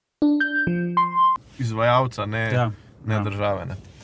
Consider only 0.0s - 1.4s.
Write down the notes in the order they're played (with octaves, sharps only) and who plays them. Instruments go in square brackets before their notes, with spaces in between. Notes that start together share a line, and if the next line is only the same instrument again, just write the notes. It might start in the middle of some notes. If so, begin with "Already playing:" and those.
[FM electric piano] D4
G6
F3
C6